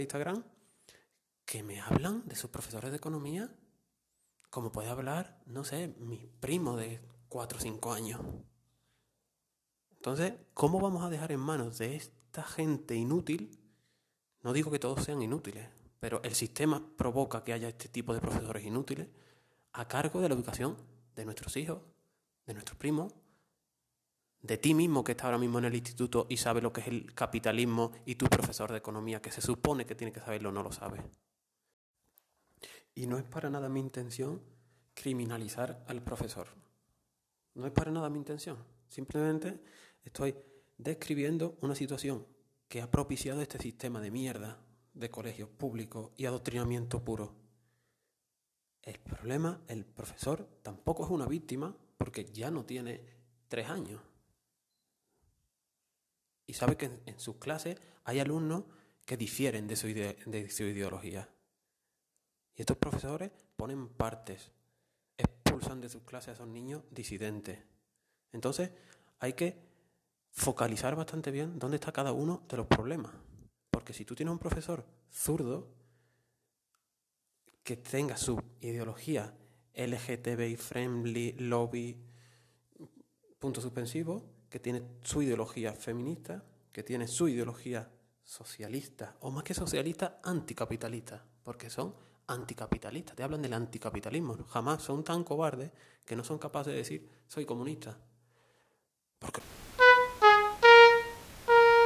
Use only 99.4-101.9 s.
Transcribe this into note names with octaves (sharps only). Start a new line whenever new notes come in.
B4
G#4
A#4
A#4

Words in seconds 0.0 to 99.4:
Instagram que me hablan de sus profesores de economía como puede hablar, no sé, mi primo de cuatro o cinco años. Entonces, ¿cómo vamos a dejar en manos de esta gente inútil no digo que todos sean inútiles, pero el sistema provoca que haya este tipo de profesores inútiles a cargo de la educación de nuestros hijos, de nuestros primos, de ti mismo que está ahora mismo en el instituto y sabe lo que es el capitalismo y tu profesor de economía que se supone que tiene que saberlo no lo sabe. Y no es para nada mi intención criminalizar al profesor. No es para nada mi intención. Simplemente estoy describiendo una situación que ha propiciado este sistema de mierda de colegios públicos y adoctrinamiento puro. El problema, el profesor tampoco es una víctima porque ya no tiene tres años. Y sabe que en, sus clases hay alumnos que difieren de su, de su ideología. Y estos profesores ponen partes, de sus clases a esos niños disidentes. Entonces hay que focalizar bastante bien dónde está cada uno de los problemas. Porque si tú tienes un profesor zurdo que tenga su ideología LGTBI friendly, lobby, punto suspensivo, que tiene su ideología feminista, que tiene su ideología socialista, o más que socialista, anticapitalista, porque son anticapitalistas, te hablan del anticapitalismo, jamás son tan cobardes que no son capaces de decir soy comunista. Porque